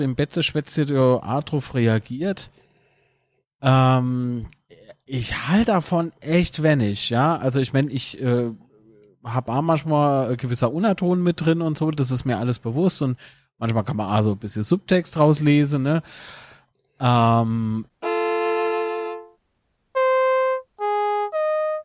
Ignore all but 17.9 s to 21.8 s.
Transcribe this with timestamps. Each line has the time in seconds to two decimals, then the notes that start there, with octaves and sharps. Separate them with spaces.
18.03 F4 A4
19.96 C5
20.80 G#4
21.33 D#5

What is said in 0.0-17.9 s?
im Betze Schwätze A drauf reagiert. Ähm, ich halte davon echt wenig, ja. Also ich meine, ich äh, habe auch manchmal gewisser Unterton mit drin und so, das ist mir alles bewusst und manchmal kann man auch so ein bisschen Subtext rauslesen, ne? Ähm,